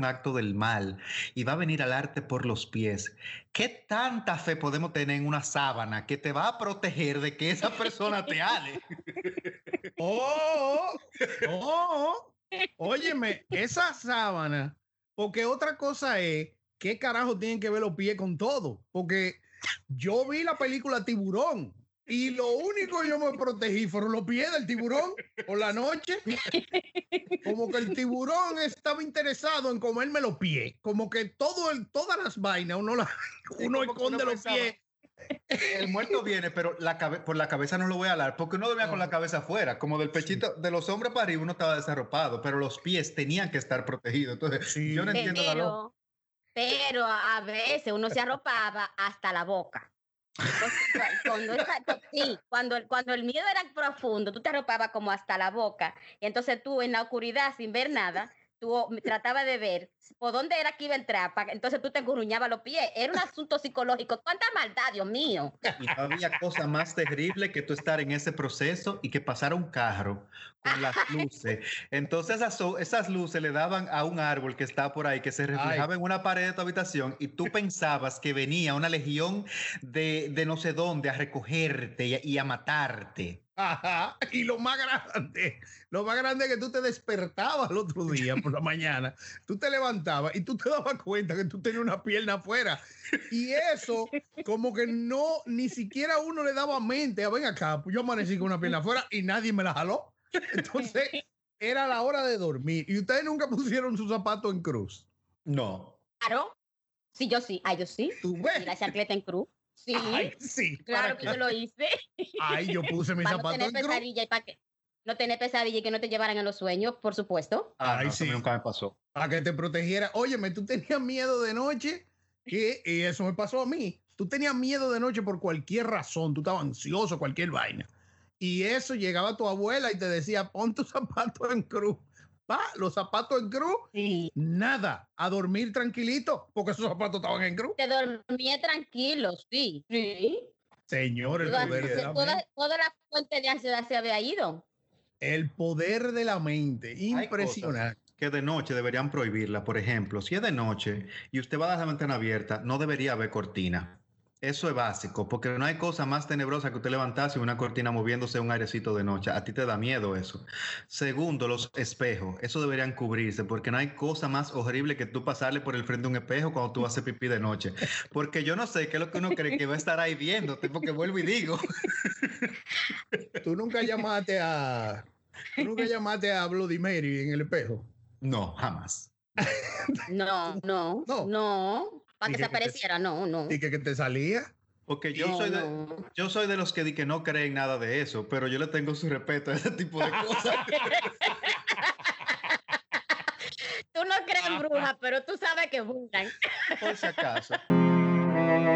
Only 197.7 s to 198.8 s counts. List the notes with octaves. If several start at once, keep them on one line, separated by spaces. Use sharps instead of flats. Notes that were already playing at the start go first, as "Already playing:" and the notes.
Already playing: C3 F3 G#3 C4
E3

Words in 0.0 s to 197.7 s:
acto del mal y va a venir al arte por los pies, ¿qué tanta fe podemos tener en una sábana que te va a proteger de que esa persona te ale? Oh, oh, óyeme, esa sábana, porque otra cosa es, ¿qué carajo tienen que ver los pies con todo? Porque yo vi la película Tiburón y lo único que yo me protegí fueron los pies del tiburón por la noche. Como que el tiburón estaba interesado en comerme los pies. Como que todo el, todas las vainas uno, la, uno esconde uno los pensaba, pies. El muerto viene, pero la cabe- por la cabeza no lo voy a hablar, porque uno dormía con la cabeza afuera, como del pechito, de los hombres para arriba uno estaba desarropado, pero los pies tenían que estar protegidos. Entonces, Sí. yo no entiendo la. Pero, pero a veces uno se arropaba hasta la boca. Entonces, Cuando, esa- sí, cuando el miedo era profundo, tú te arropabas como hasta la boca. Y entonces tú en la oscuridad, sin ver nada, tú tratabas de ver por dónde era que iba a entrar. pa- entonces tú te engurruñabas los pies. Era un asunto psicológico. ¿Cuánta maldad, Dios mío? Y no había cosa más terrible que tú estar en ese proceso y que pasara un carro con las luces. Entonces esas, esas luces le daban a un árbol que está por ahí, que se reflejaba en una pared de tu habitación y tú pensabas que venía una legión de, de no sé dónde a recogerte y a- y a matarte. Ajá. Y lo más grande, lo más grande es que tú te despertabas el otro día por la mañana, tú te levantabas y tú te dabas cuenta que tú tenías una pierna afuera. Y eso, como que no, ni siquiera uno le daba mente, a ven acá, pues yo amanecí con una pierna afuera y nadie me la jaló. Entonces, era la hora de dormir. Y ustedes nunca pusieron su zapato en cruz. No. Claro. Sí, yo sí. Ay, yo sí. ¿Tú Y ves? la chancleta en cruz. Sí. Ay, sí. claro ¿para que qué? yo lo hice. Ay, yo puse mi para no zapato tener pesadilla y para que no tener pesadilla y que no te llevaran en los sueños, por supuesto. Ah, Ay, no, eso sí. nunca me pasó. Para que te protegiera. Óyeme, tú tenías miedo de noche, que, y eso me pasó a mí. Tú tenías miedo de noche por cualquier razón, tú estabas ansioso, cualquier vaina. Y eso llegaba tu abuela y te decía, pon tus zapatos en cruz. Va, los zapatos en cruz, Sí. nada, a dormir tranquilito, porque esos zapatos estaban en cruz. Te dormía tranquilo, sí. Sí. Señor, el Toda, poder de la toda- mente. toda la fuente de ansiedad se había ido. El poder de la mente, Hay impresionante. cosas que de noche deberían prohibirla. Por ejemplo, si es de noche y usted va a dejar la ventana abierta, no debería haber cortina. Eso es básico, porque no hay cosa más tenebrosa que usted levantarse y una cortina moviéndose un airecito de noche. A ti te da miedo eso. Segundo, los espejos. Eso deberían cubrirse, porque no hay cosa más horrible que tú pasarle por el frente de un espejo cuando tú haces pipí de noche. Porque yo no sé qué es lo que uno cree que va a estar ahí viéndote, porque vuelvo y digo. Tú nunca llamaste a. Tú nunca llamaste a Bloody Mary en el espejo. No, jamás. No, no, No. no. Para que que- se apareciera, no, no. Y que, que te salía. Porque yo No, soy de, no. Yo soy de los que, di que no creen nada de eso, pero yo le tengo su respeto a ese tipo de cosas. Tú no crees en brujas, pero tú sabes que buscan. por si acaso.